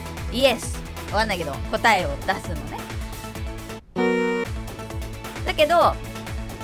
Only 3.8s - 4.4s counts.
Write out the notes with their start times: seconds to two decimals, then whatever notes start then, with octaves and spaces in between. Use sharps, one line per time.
3.96 F#3 B3 F#4 A#4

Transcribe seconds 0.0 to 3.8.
Yes わかんないけど答えを出すのね。